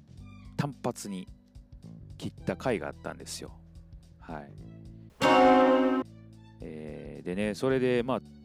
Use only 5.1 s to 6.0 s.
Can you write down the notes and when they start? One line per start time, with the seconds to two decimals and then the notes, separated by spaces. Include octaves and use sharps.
5.22 C4 C#4 D#4 F#4